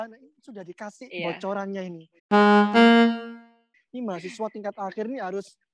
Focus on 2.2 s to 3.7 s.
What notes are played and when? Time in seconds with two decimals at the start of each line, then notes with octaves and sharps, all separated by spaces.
2.32 G#3
2.75 A#3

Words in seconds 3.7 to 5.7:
ini mahasiswa tingkat akhir nih harus